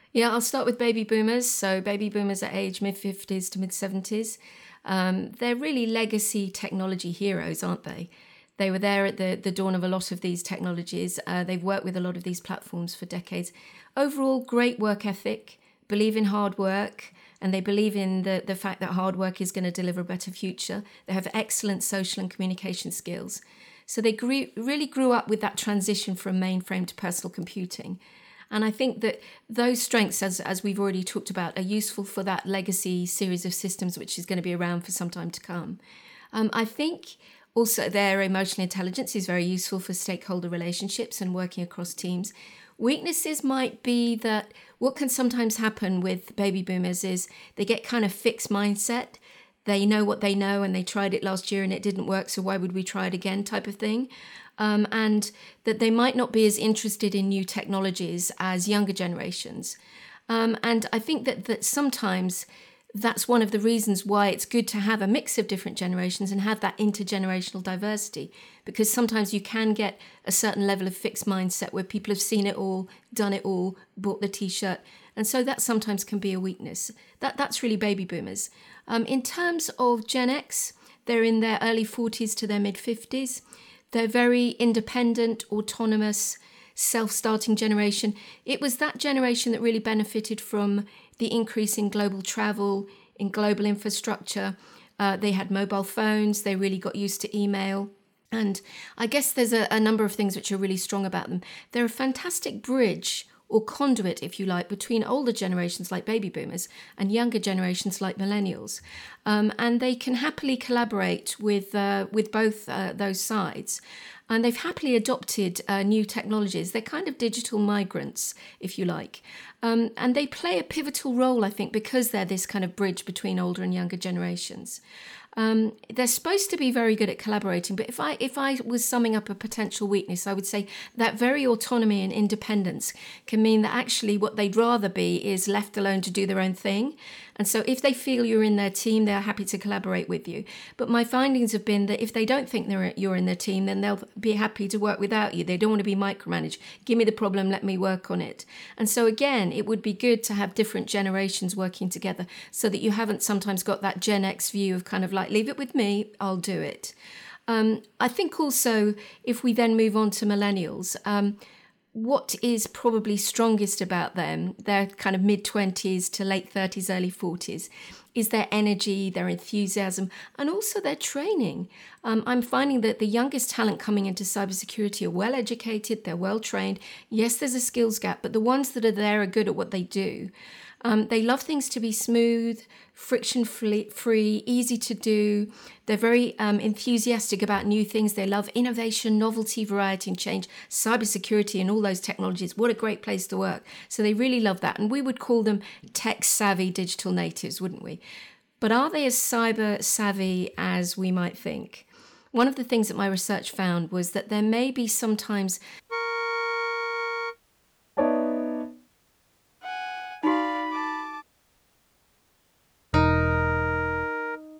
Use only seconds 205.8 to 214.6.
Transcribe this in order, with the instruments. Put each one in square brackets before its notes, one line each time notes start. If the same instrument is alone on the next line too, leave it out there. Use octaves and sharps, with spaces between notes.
[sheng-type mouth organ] A#4 C#6
[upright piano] B3 D#4 C#5 D5 E5 A5
[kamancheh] F#5 G#5
[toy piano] D#4 F#4 [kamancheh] D5 F5 [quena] B5
[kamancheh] A5 D6
[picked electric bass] E1 [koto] D#4 [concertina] A#4